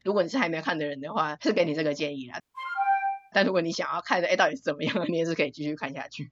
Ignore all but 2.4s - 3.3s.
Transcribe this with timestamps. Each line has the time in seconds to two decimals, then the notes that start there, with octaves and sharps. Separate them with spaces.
2.56 C6
2.66 F6
2.76 G5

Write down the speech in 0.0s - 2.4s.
如果你是还没有看的人的话，是给你这个建议啦。